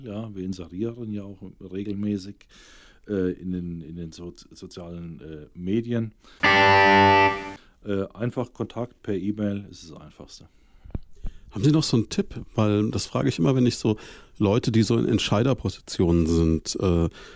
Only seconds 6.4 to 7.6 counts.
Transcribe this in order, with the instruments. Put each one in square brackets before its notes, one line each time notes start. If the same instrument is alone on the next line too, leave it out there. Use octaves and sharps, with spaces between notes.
[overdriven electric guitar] D4 G4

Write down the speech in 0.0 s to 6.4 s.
Ja, wir inserieren ja auch regelmäßig äh, in den, in den so, sozialen äh, Medien.